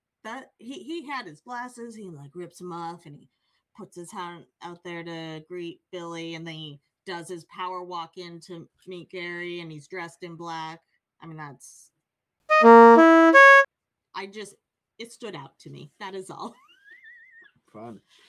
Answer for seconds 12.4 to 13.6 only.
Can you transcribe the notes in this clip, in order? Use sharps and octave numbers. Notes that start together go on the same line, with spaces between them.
D#5
A#3
E4
C#5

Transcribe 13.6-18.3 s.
I just it stood out to me. That is all. Fun.